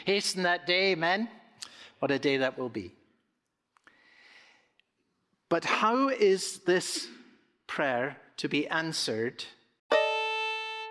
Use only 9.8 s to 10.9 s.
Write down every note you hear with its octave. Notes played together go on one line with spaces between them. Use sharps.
A4 D5 D#5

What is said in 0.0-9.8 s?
Hasten that day, amen? What a day that will be. But how is this prayer to be answered